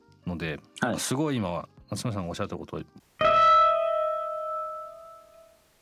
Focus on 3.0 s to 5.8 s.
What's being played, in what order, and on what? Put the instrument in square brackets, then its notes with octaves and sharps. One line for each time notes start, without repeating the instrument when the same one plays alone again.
[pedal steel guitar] D#5 E5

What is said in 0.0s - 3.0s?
ので、はい、すごい今は夏目さんがおっしゃったことは